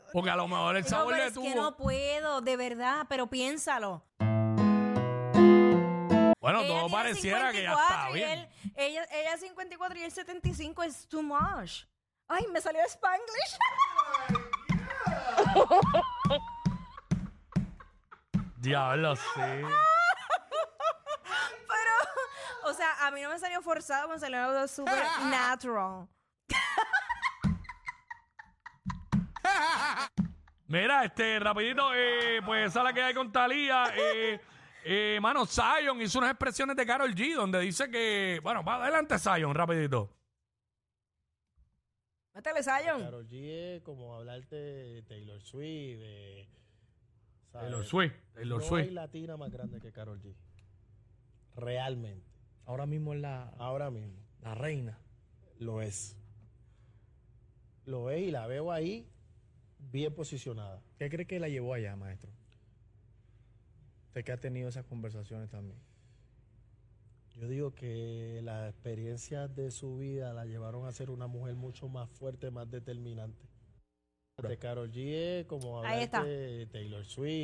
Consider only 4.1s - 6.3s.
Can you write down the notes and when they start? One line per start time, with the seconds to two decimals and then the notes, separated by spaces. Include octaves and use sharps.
4.20 A2
4.58 G#3 B3
4.96 B2
5.34 G#3 B3 F4
5.72 F3
6.10 A3 E4 B4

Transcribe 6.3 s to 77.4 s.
Bueno, todo tiene pareciera que ya está 54 y bien. él- ella, ella 54 y él 75 es too much. Ay, me salió Spanglish. Diablo, sí. Pero, o sea, a mí no me salió forzado, me salió algo super natural. Mira, este, rapidito, eh, pues esa es la que hay con Talía. Eh, eh, mano, Zion hizo unas expresiones de Carol G donde dice que, bueno, va adelante Zion, rapidito. Métele, Zion. Karol G es como hablarte de Taylor Swift, de... ¿sabes? Taylor Swift, Taylor no Swift. hay latina más grande que Karol G. Realmente. Ahora mismo es la, Ahora mismo. la reina. Lo es. Lo es y la veo ahí bien posicionada. ¿Qué cree que la llevó allá, maestro? Usted que ha tenido esas conversaciones también. Yo digo que las experiencias de su vida la llevaron a ser una mujer mucho más fuerte, más determinante. De Karol G como hablarte de Taylor Swift.